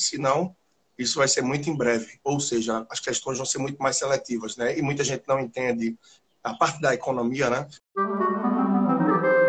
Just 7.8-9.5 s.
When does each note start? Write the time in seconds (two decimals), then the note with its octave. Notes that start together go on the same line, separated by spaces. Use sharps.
7.97 G3 G4
8.05 A3
8.12 G3
8.20 A3 F#4
8.29 G3
8.37 A3
8.43 G3 B3
8.53 A3
8.58 C4
8.61 G3
8.74 B3
8.88 E3 C4
8.99 F#3 D#4
9.07 A4
9.11 E3 G4
9.22 C5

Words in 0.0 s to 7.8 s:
Se não, isso vai ser muito em breve. Ou seja, as questões vão ser muito mais seletivas, né? E muita gente não entende a parte da economia, né?